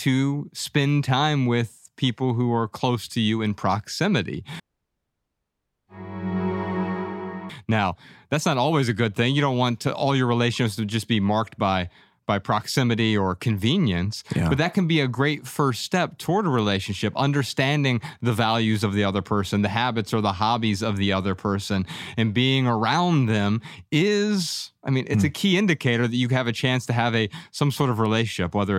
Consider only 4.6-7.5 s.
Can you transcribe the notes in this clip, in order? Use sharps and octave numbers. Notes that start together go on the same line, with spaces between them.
G2 F#3 E4 F#4 G#4 A#4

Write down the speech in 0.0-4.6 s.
to spend time with people who are close to you in proximity.